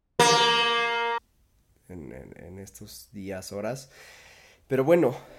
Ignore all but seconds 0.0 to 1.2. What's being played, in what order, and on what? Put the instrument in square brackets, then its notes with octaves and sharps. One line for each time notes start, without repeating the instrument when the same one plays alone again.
[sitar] A#3